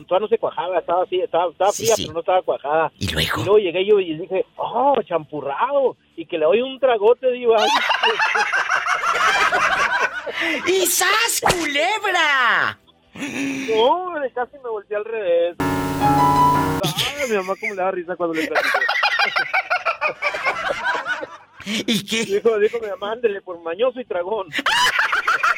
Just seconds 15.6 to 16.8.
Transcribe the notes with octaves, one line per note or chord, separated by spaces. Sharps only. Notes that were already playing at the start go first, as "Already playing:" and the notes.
Already playing: F#2 D3
F#2 D3 G#5
B5
B5
F#2 D#3